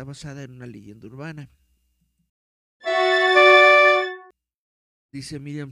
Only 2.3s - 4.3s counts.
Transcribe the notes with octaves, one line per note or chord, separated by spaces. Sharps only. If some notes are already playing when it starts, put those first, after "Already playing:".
F#4 E5 A6
D5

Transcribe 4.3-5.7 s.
Dice Miriam